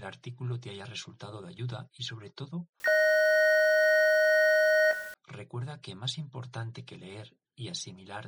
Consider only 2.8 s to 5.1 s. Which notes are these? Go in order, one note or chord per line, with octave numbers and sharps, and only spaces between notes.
D#5 F#6 A#6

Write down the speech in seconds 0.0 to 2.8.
artículo te haya resultado de ayuda y sobre todo